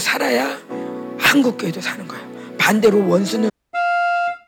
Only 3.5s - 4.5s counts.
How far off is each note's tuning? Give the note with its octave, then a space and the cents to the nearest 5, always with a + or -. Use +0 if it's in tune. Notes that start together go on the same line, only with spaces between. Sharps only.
F5 +0 E6 +0